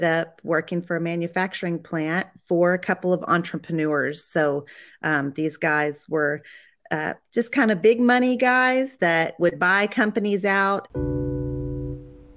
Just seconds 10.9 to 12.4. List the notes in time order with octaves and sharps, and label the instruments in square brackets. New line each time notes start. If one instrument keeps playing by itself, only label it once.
[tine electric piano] G1 D2 C3 D4 F#4 B4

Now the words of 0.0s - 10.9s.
up working for a manufacturing plant for a couple of entrepreneurs. So um, these guys were uh, just kind of big money guys that would buy companies out